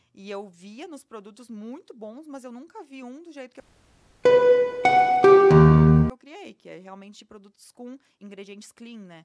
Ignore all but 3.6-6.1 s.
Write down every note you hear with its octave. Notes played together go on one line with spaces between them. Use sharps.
B4
F#5
G4
D#2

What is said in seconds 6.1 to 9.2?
eu criei, que é realmente produtos com ingredientes clean, né?